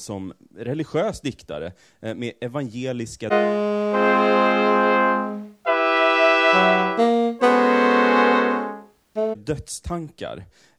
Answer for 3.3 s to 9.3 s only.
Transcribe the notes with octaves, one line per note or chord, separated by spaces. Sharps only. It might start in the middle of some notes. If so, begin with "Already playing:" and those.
Already playing: G#3 F4 A#4 D#5 F#5
C4 F4 G#4 C5
E4 G4 B4 E5
F#3
A#3
G#3 B3 C#4 F#4 A4 C5
A3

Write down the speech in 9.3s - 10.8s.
dödstankar,